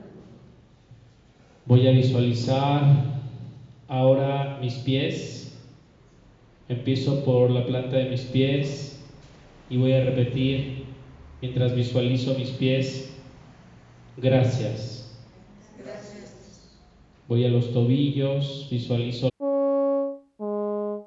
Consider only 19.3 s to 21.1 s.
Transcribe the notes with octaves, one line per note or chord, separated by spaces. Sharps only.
C#4
G#3